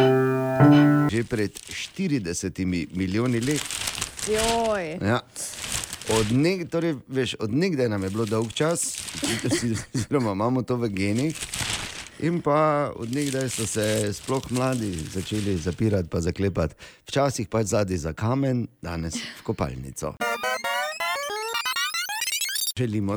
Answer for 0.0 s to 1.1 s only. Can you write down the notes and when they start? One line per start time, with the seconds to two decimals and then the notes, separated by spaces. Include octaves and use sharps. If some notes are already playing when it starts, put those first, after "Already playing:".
Already playing: C3
0.60 D3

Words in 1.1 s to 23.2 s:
že pred 40 milijoni let. Joj. Ja. Od, nek, torej, veš, od nekdaj nam je bilo dolg čas, oziroma imamo to v genih. In pa od nekdaj so se sploh mladi začeli zapirati, pa zaklepati. Včasih pač zadnji za kamen, danes v kopalnico. Želimo